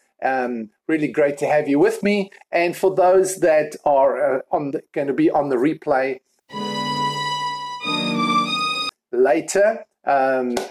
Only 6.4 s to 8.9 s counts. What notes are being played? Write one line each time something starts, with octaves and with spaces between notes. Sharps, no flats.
D3 G#3 B3 B5
D#3 F#3 A#3 D4 D#6
D6
D#6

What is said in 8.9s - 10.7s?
later, um,